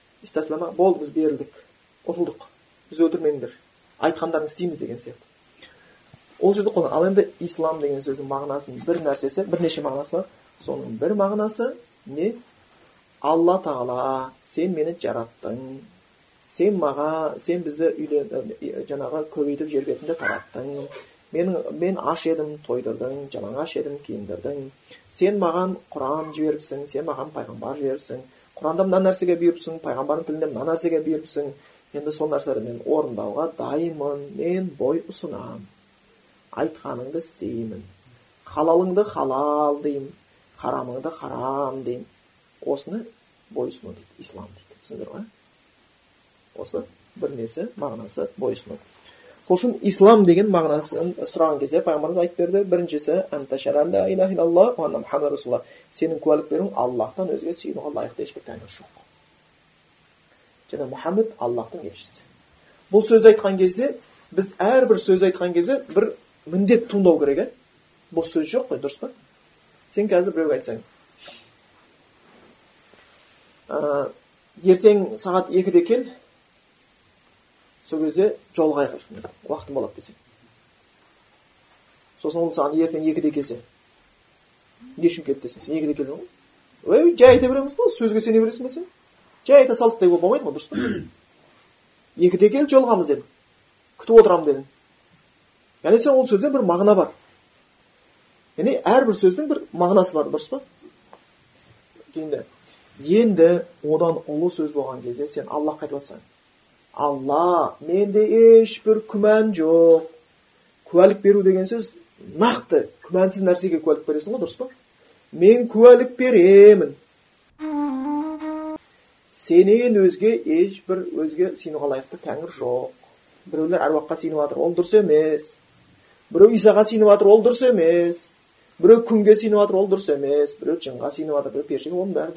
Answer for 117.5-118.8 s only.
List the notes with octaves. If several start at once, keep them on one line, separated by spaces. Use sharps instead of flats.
D#4
D4
C4
D4
D#4
D#4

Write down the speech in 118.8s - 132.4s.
сенен өзге ешбір өзге сыйынуға лайықты тәңір жоқ біреулер әруаққа сыйынып жатыр ол дұрыс емес біреу исаға сыйынып жатыр ол дұрыс емес біреу күнге сыйынып жатыр ол дұрыс емес біреу жынға сыйынып жатыр біреу періштеге оның бәрі